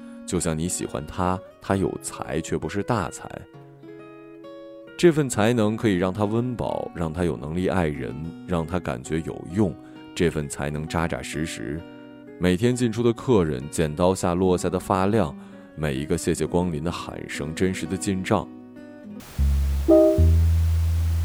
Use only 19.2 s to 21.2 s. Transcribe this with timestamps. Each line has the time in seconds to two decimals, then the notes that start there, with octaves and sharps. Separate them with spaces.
19.39 C#2
19.88 E4 G4 D#5
20.18 E2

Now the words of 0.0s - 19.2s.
就像你喜欢他，他有才却不是大才。这份才能可以让他温饱，让他有能力爱人，让他感觉有用。这份才能扎扎实实，每天进出的客人，剪刀下落下的发量，每一个谢谢光临的喊声，真实的进账。